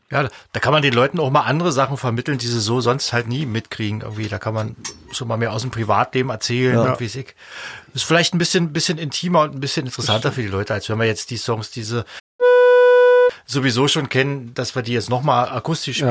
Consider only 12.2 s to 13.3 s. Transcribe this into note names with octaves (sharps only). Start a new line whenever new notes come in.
B4